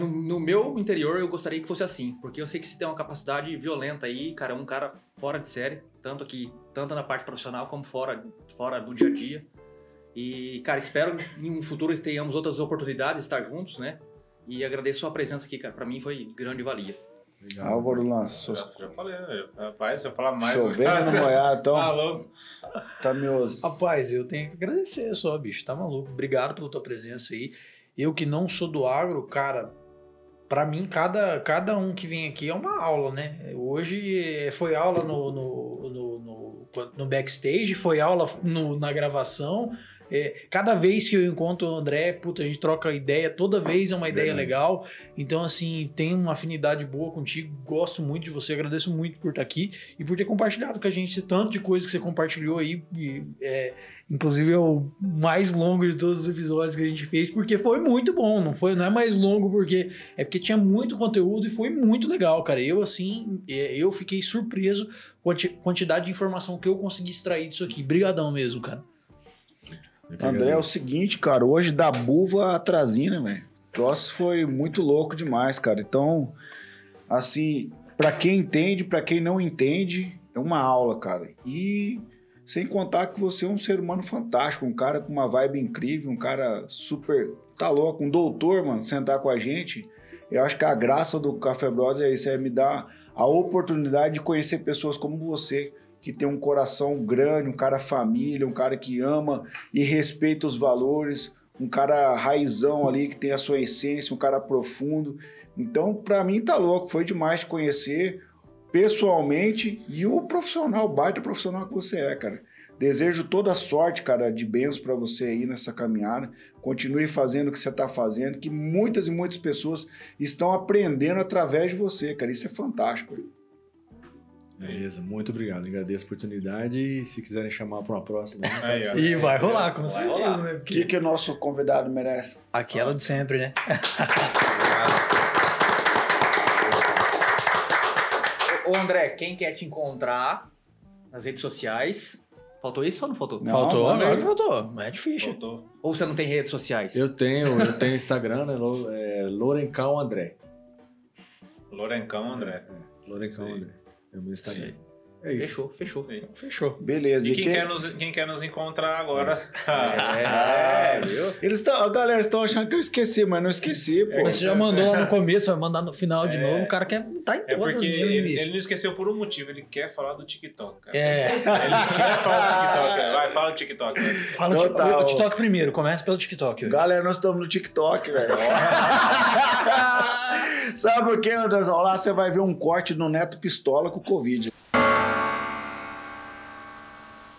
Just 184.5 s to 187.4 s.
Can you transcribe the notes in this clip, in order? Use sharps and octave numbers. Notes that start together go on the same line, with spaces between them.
G#1 D2 D3 C#5 F6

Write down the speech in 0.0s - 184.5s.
no, no meu interior eu gostaria que fosse assim, porque eu sei que você tem uma capacidade violenta aí, cara, um cara fora de série, tanto aqui, tanto na parte profissional como fora, fora do dia a dia. E, cara, espero que em um futuro tenhamos outras oportunidades de estar juntos, né? E agradeço a sua presença aqui, cara. Pra mim foi grande valia. Obrigado. Álvaro Lance, Já, suas... já falei, né? Rapaz, se eu falar mais. chovendo cara, no você- molhado, então, Tá louco. tá meus... Rapaz, eu tenho que agradecer só, bicho. Tá maluco. Obrigado pela tua presença aí. Eu que não sou do agro, cara, pra mim, cada, cada um que vem aqui é uma aula, né? Hoje eh, foi aula no, no, no, no, no backstage, foi aula no- na gravação. É, cada vez que eu encontro o André, puta, a gente troca ideia, toda vez é uma ideia Verdade. legal. Então, assim, tem uma afinidade boa contigo. Gosto muito de você, agradeço muito por estar aqui e por ter compartilhado com a gente esse tanto de coisa que você compartilhou aí. E, é, inclusive é o mais longo de todos os episódios que a gente fez, porque foi muito bom. Não foi, não é mais longo porque é porque tinha muito conteúdo e foi muito legal, cara. Eu assim, é, eu fiquei surpreso com a quanti- quantidade de informação que eu consegui extrair disso aqui. Brigadão mesmo, cara. André, é o seguinte, cara, hoje da buva à trazina, velho. O troço foi muito louco demais, cara. Então, assim, pra quem entende, pra quem não entende, é uma aula, cara. E sem contar que você é um ser humano fantástico, um cara com uma vibe incrível, um cara super. Tá louco, um doutor, mano, sentar com a gente. Eu acho que a graça do Café Brothers é isso, é me dar a oportunidade de conhecer pessoas como você, que tem um coração grande, um cara família, um cara que ama e respeita os valores, um cara raizão ali que tem a sua essência, um cara profundo. Então, pra mim tá louco, foi demais te conhecer pessoalmente e o profissional, baita profissional que você é, cara. Desejo toda a sorte, cara, de bênçãos pra você aí nessa caminhada. Continue fazendo o que você tá fazendo, que muitas e muitas pessoas estão aprendendo através de você, cara. Isso é fantástico. Beleza, muito obrigado. Agradeço a oportunidade e se quiserem chamar para uma próxima. Aí, ó. E vai rolar, com Vai certeza, rolar. né? O que, que o nosso convidado merece? aquela de sempre, né? Ô André, quem quer te encontrar nas redes sociais? Faltou isso ou não faltou? Não, faltou, agora que faltou. Não é difícil. Faltou. Ou você não tem redes sociais? Eu tenho, eu tenho Instagram, né? É, Lorencão André. Lorencão, André. Lorencão Sim. André. É o meu Instagram. Sim. É isso. Fechou, fechou. Sim. Fechou. Beleza. E E quem quem- quer, nos, quem quer nos encontrar agora? É, viu? Eles estão, a galera estão achando que eu esqueci, mas não esqueci, pô. Mas você já mandou lá no começo, vai mandar no final de É. novo. O cara quer tá em É todas mesmo, ele, bicho. ele não esqueceu por um motivo, ele quer falar do TikTok, cara. É, Ele quer falar do TikTok. Vai, fala do TikTok. fala o Então tá, o. TikTok primeiro. Começa pelo TikTok. hoje. Galera, nós estamos no TikTok, velho. Sabe por quê, Anderson? Lá você vai ver um corte do Neto Pistola com o Covid